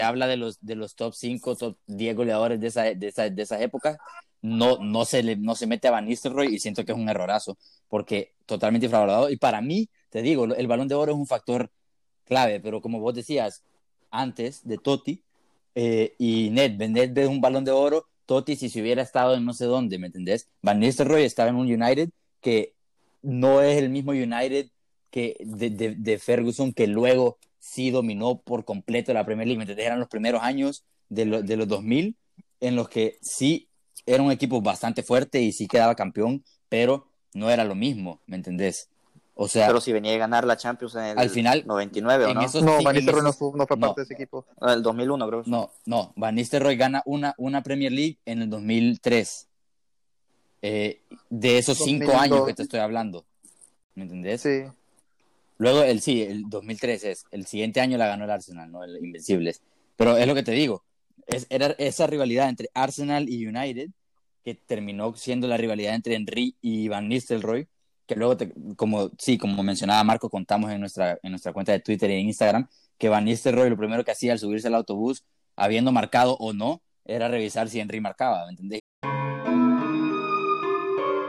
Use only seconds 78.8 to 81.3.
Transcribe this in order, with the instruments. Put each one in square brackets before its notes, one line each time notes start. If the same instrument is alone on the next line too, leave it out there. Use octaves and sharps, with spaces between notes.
[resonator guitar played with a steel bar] C#3 A3 C5
[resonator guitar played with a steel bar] A3 E4 [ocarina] B3
[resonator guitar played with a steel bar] D#3 G#3 [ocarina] D#4 [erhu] D#6
[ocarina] G4
[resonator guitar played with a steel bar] F4
[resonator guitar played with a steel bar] D4 A#4 C#5 [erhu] C5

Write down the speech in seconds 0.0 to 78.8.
se habla de los, de los top 5, top 10 goleadores de esa, de esa, de esas épocas, no, no, se le, no se mete a Van Nistelrooy y siento que es un errorazo, porque totalmente infravalorado. Y para mí, te digo, el balón de oro es un factor clave, pero como vos decías antes de Totti eh, y Nedved, Nedved es un balón de oro, Totti si se hubiera estado en no sé dónde, ¿me entendés? Van Nistelrooy estaba en un United que no es el mismo United que de, de- de Ferguson que luego sí dominó por completo la Premier League, ¿me entendés? Eran los primeros años de, lo- de los 2000 en los que sí era un equipo bastante fuerte y sí quedaba campeón, pero no era lo mismo, ¿me entendés? O sea, Pero si venía a ganar la Champions en el Al final, 99 o en no, esos- No, Van Nistelrooy no, esos- fu- no fue no. parte de ese equipo. en el 2001 creo. No, no. Van Nistelrooy gana una, una Premier League en el 2003. Eh, de esos cinco 2002. años que te estoy hablando. ¿Me entendés? Sí, Luego, el sí, el 2003 es. El siguiente año la ganó el Arsenal, ¿no? El Invencibles. Pero es lo que te digo. Es, era esa rivalidad entre Arsenal y United que terminó siendo la rivalidad entre Henry y Van Nistelrooy. Que luego, te- como sí, como mencionaba Marco, contamos en nuestra, en nuestra cuenta de Twitter y en Instagram que Van Nistelrooy lo primero que hacía al subirse al autobús, habiendo marcado o no, era revisar si Henry marcaba, ¿me entendés?